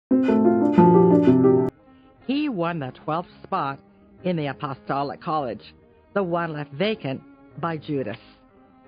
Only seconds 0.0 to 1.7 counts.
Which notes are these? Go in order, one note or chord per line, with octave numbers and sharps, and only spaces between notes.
C4
A3
F4
D4
F3
G4
D4
C3
G4